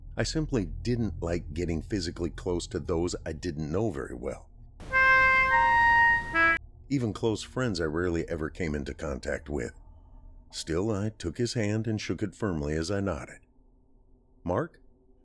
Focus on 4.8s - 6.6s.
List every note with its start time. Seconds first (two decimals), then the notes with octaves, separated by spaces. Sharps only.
4.93 C5
5.52 A#5
6.34 E4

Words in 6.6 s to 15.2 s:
Even close friends I rarely ever came into contact with. Still, I took his hand and shook it firmly as I nodded. Mark?